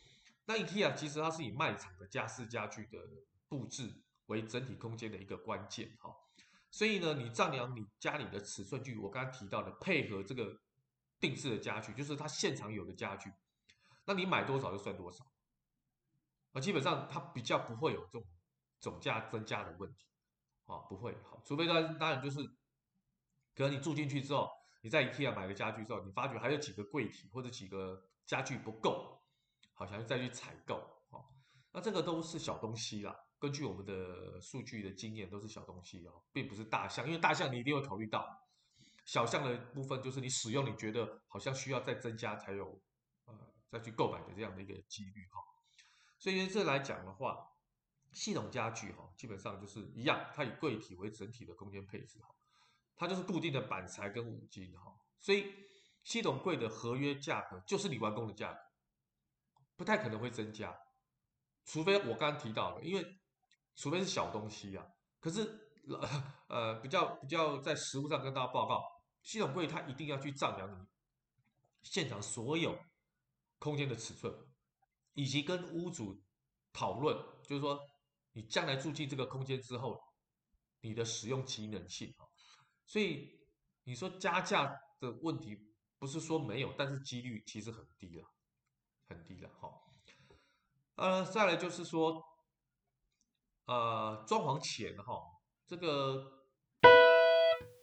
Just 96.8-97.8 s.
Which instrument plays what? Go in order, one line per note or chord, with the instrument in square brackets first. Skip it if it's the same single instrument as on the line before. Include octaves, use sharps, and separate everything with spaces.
[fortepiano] B4 [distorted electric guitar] E5